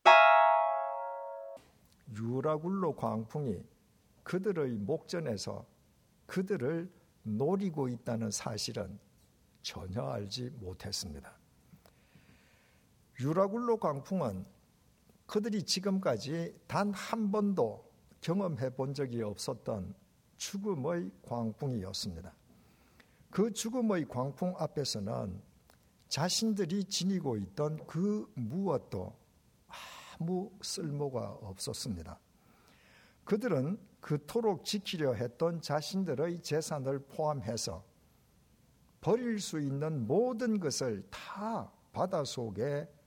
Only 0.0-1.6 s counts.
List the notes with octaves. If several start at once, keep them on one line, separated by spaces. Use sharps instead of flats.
C#5 E5 F5 G#5 A#5 C#6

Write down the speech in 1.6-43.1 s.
유라굴로 광풍이 그들의 목전에서 그들을 노리고 있다는 사실은 전혀 알지 못했습니다. 유라굴로 광풍은 그들이 지금까지 단 한 번도 경험해 본 적이 없었던 죽음의 광풍이었습니다. 그 죽음의 광풍 앞에서는 자신들이 지니고 있던 그 무엇도 아무 쓸모가 없었습니다. 그들은 그토록 지키려 했던 자신들의 재산을 포함해서 버릴 수 있는 모든 것을 다 바다 속에